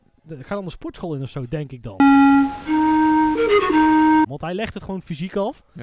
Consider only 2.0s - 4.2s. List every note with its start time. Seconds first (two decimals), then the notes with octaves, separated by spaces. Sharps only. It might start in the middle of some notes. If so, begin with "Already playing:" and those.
Already playing: C#4
2.66 D#4
3.36 A#4
3.48 G#4
3.60 F#4
3.71 D#4